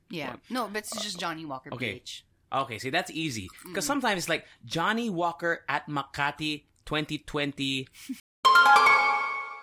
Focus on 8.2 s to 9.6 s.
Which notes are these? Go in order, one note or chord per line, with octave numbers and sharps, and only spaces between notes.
C6
F6
G#5
D6
C#6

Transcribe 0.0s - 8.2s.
Yeah. No, but it's just Johnnie Walker Okay. PH. Okay, see that's easy Mm. because sometimes it's like Johnnie Walker at Makati 2020